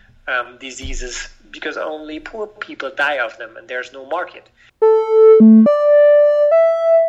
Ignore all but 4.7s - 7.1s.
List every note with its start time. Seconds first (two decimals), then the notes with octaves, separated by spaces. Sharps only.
4.82 A4
5.40 A3
5.66 D5
6.51 E5